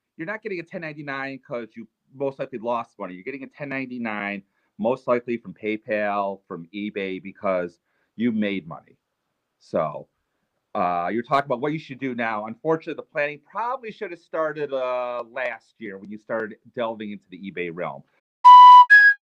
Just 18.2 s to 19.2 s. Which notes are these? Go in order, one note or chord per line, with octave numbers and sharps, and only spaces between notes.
B5
G#6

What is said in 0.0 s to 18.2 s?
you're not getting a 1099 because you most likely lost money. You're getting a 1099 most likely from PayPal, from eBay, because you made money. So uh, you're talking about what you should do now. Unfortunately, the planning probably should have started uh, last year when you started delving into the eBay realm.